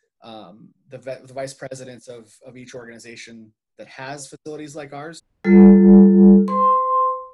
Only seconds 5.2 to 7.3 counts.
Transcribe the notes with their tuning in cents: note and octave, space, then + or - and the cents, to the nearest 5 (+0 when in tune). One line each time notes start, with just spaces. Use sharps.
G3 +0 F4 +0 A4 +0
C5 -40 C6 +0